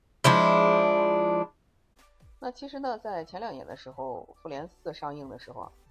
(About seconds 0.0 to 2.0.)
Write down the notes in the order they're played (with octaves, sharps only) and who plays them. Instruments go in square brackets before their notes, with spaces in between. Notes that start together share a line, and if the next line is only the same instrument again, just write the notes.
[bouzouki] F3 G#3 D4 E4